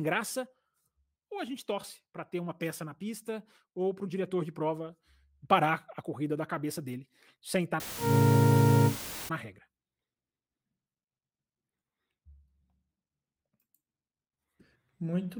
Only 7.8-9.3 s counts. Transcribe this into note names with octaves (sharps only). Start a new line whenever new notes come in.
A2 C#3 A#4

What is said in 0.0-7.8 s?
graça, ou a gente torce para ter uma peça na pista, ou para o diretor de prova parar a corrida da cabeça dele, sem estar